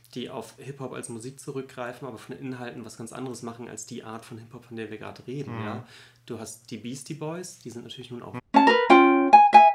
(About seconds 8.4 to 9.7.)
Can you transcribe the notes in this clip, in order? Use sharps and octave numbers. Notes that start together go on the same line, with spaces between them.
C#4 A5
A#4 B4
C#4 F4 G5
G#5
E5 G#5